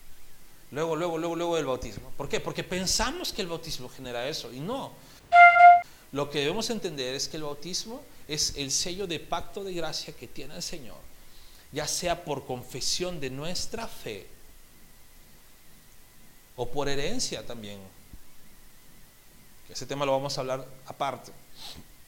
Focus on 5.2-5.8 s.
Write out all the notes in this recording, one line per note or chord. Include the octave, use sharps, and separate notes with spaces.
F5
F5